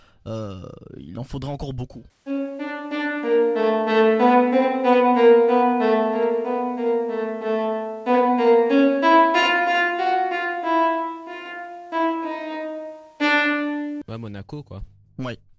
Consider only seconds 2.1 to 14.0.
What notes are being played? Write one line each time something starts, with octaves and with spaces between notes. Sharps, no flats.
C#4
D4
D4
A#3
A3
A3
B3
C4
B3
A#3
B3
A3
A#3
B3
A#3
A3
A3
B3
A#3
C#4
E4
F4
F4
F#4
F4
E4
F4
E4
D#4
D4